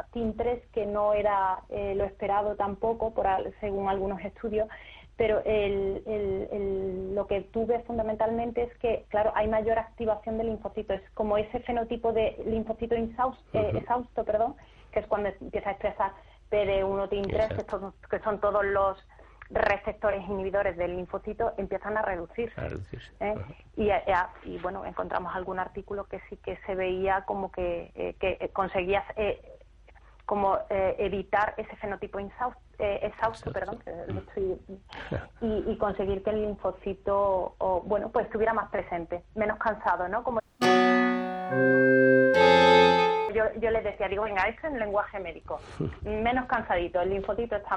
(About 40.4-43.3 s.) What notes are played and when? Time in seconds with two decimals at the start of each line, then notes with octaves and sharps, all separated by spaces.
40.62 F#3 B3 D4 F#4
41.51 C3 C5
42.34 F2 C#4 G#4 A4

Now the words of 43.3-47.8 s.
yo, yo les decía, digo, venga, esto es lenguaje médico, menos cansadito, el linfocito está